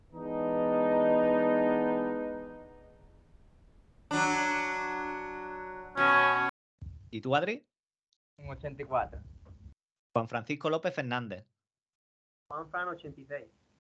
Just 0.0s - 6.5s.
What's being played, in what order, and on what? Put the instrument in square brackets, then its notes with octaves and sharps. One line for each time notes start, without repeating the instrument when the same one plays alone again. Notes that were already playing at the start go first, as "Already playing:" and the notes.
[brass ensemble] E3 G#3 B3 D4 D#4
[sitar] F#3 D4
[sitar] B2 [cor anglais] C#4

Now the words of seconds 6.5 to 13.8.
¿Y tú, Adri? Un 84. Juan Francisco López Fernández. Juan Fran 86.